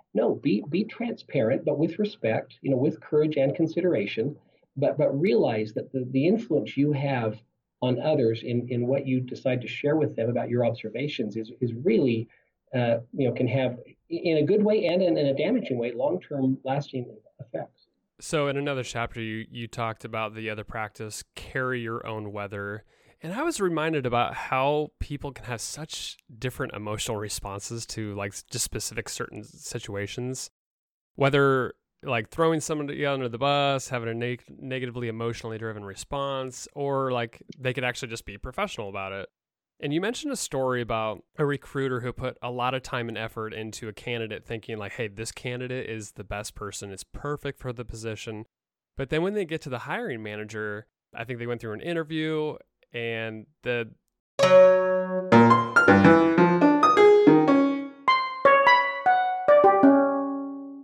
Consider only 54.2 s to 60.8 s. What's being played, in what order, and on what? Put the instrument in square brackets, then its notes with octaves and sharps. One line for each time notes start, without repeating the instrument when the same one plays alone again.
[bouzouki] F#3 C#5
[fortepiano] A#2
C6
F6
G2
E3
F3
D4
D#6
G#4
D#3
C#4
[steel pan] C6
C#5
B5
F#5
D5
G4
C#4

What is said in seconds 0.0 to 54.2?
No, be, be transparent, but with respect, you know, with courage and consideration. But, but realize that the, the influence you have on others in, in what you decide to share with them about your observations is, is really, uh, you know, can have, in a good way and in, in a damaging way, long term lasting effects. So, in another chapter, you, you talked about the other practice, carry your own weather. And I was reminded about how people can have such different emotional responses to like just specific certain situations. Whether like throwing somebody under the bus, having a ne- negatively emotionally driven response, or like they could actually just be professional about it. And you mentioned a story about a recruiter who put a lot of time and effort into a candidate thinking like, hey, this candidate is the best person, it's perfect for the position. But then when they get to the hiring manager, I think they went through an interview and the